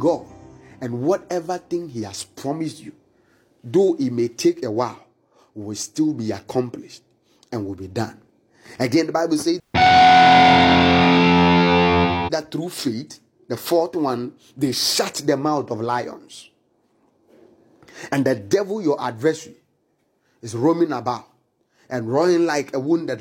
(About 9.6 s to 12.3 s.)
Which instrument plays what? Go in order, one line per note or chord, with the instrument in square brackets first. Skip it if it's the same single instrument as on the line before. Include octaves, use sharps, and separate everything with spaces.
[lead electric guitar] F2 F#5